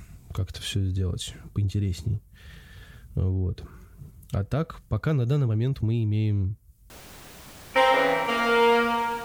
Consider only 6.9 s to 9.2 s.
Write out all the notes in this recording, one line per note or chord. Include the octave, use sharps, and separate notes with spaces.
C4 A#4
C#3 E3
A#3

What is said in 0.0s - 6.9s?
как это все сделать поинтересней. Вот. А так, пока на данный момент мы имеем